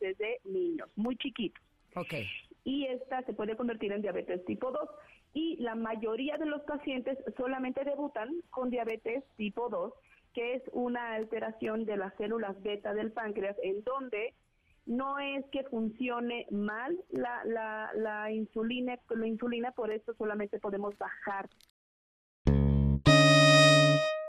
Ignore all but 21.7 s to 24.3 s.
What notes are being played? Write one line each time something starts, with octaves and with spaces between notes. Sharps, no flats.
C#2
D3 C#4 D#5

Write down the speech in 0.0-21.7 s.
desde niños, muy chiquitos. Ok. y esta se puede convertir en diabetes tipo 2 y la mayoría de los pacientes solamente debutan con diabetes tipo 2, que es una alteración de las células beta del páncreas en donde no es que funcione mal la, la, la insulina, la insulina, por eso solamente podemos bajar